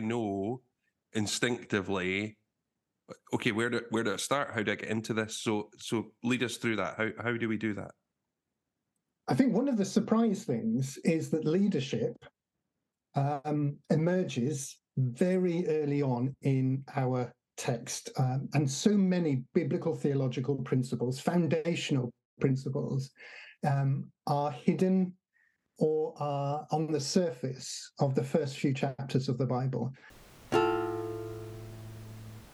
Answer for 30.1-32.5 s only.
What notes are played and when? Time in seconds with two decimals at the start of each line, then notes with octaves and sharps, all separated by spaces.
30.52 A2 F4 A4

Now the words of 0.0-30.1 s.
know instinctively okay where do where do I start how do I get into this so so lead us through that how how do we do that I think one of the surprise things is that leadership um, emerges very early on in our text um, and so many biblical theological principles, foundational principles, um, are hidden or are on the surface of the first few chapters of the Bible.